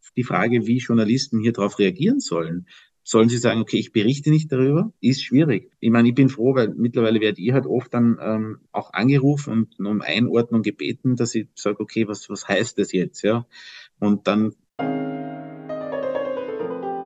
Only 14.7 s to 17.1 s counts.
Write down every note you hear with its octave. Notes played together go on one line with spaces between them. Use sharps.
C3 D#3 G#3 C#4 F5
D#5
D5
C#5
C5
C#5
C5
B4
A4
F3 A3 C4 A#4
B4
G4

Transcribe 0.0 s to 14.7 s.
die Frage, wie Journalisten hier darauf reagieren sollen. sollen sie sagen, okay, ich berichte nicht darüber, ist schwierig. Ich meine, ich bin froh, weil mittlerweile werde ich halt oft dann ähm, auch angerufen und um Einordnung gebeten, dass ich sage, okay, was, was heißt das jetzt, ja? Und dann